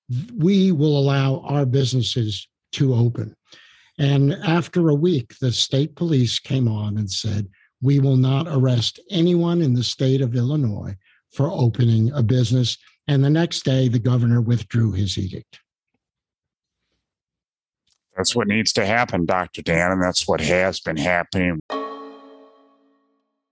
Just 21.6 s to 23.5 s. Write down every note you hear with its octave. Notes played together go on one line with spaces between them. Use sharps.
A3 C#4 D#5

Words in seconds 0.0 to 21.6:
we will allow our businesses to open. And after a week, the state police came on and said, we will not arrest anyone in the state of Illinois for opening a business. And the next day, the governor withdrew his edict. That's what needs to happen, Dr. Dan, and that's what has been happening.